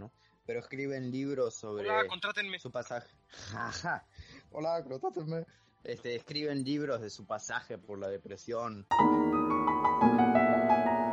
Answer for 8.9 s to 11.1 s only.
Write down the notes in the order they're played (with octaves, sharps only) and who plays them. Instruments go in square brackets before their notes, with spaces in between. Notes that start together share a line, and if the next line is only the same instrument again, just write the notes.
[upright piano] A#5
E2 D#3 A#3 B5
D#6
C#6
B5
B5
B1 A#2 A#3 G#5
F#5
E5
E5
G#5
A#5